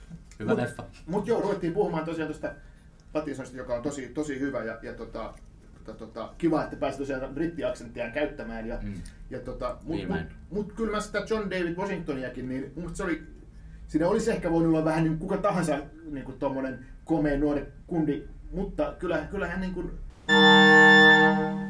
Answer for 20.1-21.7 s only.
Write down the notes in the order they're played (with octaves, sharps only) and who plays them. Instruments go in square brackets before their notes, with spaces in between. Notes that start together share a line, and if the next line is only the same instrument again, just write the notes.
[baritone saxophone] D#3 [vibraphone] G3 A5 [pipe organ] A6